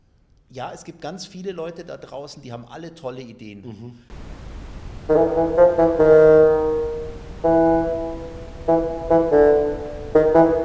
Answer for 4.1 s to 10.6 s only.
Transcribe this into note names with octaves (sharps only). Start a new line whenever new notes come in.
D#3
E3
E3
F3
E3
D#3
E3
E3
E3
D3
D#3
E3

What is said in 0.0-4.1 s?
Ja, es gibt ganz viele Leute da draußen, die haben alle tolle Ideen mhm.